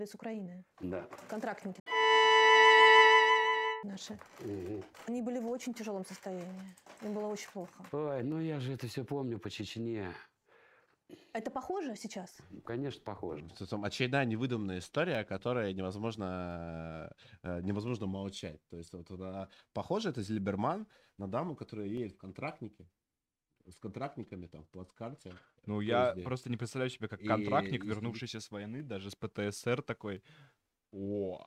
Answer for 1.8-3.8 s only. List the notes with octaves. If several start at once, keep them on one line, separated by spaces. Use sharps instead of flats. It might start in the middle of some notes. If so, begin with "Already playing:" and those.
A4 B5